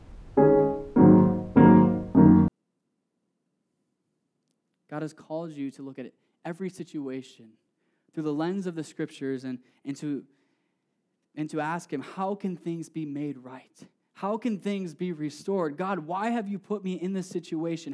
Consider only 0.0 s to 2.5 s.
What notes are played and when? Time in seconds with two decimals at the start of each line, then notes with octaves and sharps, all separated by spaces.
0.37 D#3 G#3 C#4 G#4
0.96 G#2 D#3 F#3 A#3
1.56 G#2 D#3 F#3 A#3
2.15 F#2 D#3 A#3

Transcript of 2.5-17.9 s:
God has called you to look at every situation through the lens of the scriptures and, and, to, and to ask Him, how can things be made right? How can things be restored? God, why have you put me in this situation?